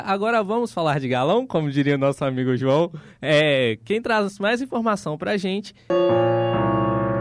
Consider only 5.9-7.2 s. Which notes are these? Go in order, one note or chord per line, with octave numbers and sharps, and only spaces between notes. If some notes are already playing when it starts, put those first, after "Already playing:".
Already playing: F3 C#5
A#2
C2